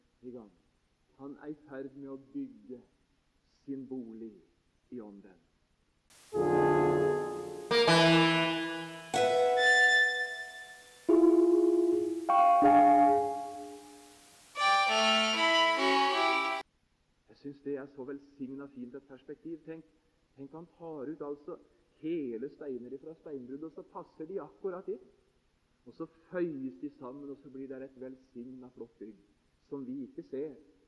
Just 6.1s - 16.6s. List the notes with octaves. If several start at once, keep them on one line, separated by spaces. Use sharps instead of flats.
B1 F2 D3 F4 G#4 A4
A#3
E3
B4 E5 F#5
A6
E4 F4 G#4
F5 G5 C#6
D4 G#4 F5 G#5
D5 G5
A3 F6
E4 B5
C#4 F#4
E4 G4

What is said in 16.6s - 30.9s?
Jeg syns det er så velsigna fint et perspektiv. Tenk, tenk han tar ut altså hele steiner fra steinbruddet, og så passer de akkurat inn. Og så føyes de sammen, og så blir det et velsigna flott bygg som vi ikke ser,